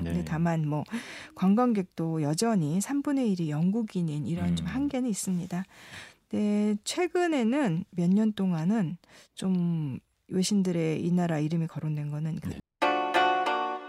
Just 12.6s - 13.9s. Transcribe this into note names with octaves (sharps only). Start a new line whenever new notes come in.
F3 A3 D4 F#4
F3 A3 D4 F#4
A#3 D4 F#4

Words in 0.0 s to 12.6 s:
네. 근데 다만 뭐 관광객도 여전히 3분의 1이 영국인인 이런 음. 좀 한계는 있습니다. 근데 최근에는 몇 년 동안은 좀 외신들의 이 나라 이름이 거론된 거는 그 네.